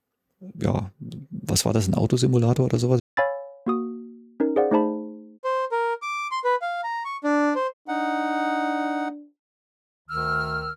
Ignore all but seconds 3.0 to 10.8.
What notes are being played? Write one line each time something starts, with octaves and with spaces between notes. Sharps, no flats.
C#5 F5 G#5 B5 E6 A6
A#3 F#4 D#6
C#4 D#4 A#4
G#4 C5 D5 F5 F#5
A3 D#4 G#4 C5 A5 B5
C5
A#4
D6
C6
B4
F5
A#5
C#6
D4
C5
D4 D#4 F#5
D2 D#3 E6 F6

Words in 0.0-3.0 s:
ja, was war das, ein Autosimulator oder sowas?